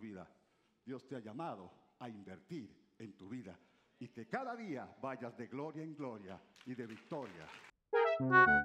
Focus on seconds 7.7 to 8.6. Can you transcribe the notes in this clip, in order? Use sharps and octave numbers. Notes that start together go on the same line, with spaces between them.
G#4 A#4 G5
E5
C3
F#4
D2 F#5